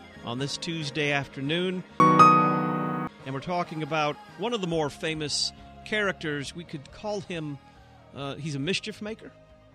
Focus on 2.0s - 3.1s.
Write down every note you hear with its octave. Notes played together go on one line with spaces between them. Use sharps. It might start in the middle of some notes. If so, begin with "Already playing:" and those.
Already playing: D#3 F#3 B3 C#6
D#6